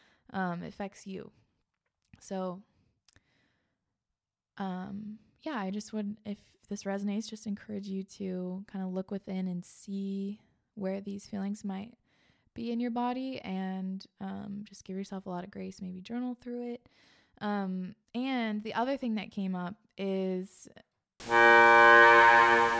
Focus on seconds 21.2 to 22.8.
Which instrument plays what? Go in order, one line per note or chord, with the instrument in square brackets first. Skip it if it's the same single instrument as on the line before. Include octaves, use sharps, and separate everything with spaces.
[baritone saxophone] A#2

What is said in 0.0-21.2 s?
Um, it affects you. So, um, yeah, I just would, if this resonates, just encourage you to kind of look within and see where these feelings might be in your body and um, just give yourself a lot of grace, maybe journal through it. Um, and the other thing that came up is